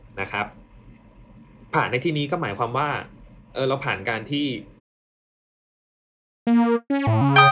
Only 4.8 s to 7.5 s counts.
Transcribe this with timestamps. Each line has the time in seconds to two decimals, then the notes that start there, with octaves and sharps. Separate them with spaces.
6.47 A#3
6.90 C#4
7.07 A2
7.21 C#3
7.36 G5 D#6